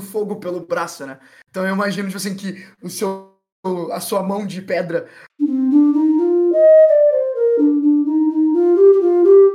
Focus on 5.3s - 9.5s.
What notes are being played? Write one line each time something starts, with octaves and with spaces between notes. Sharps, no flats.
D4
C4
D4
D#4
F4
D#5
D5
C5
A#4
D4
D4
D#4
D#4
F4
G4
G4
F4
G4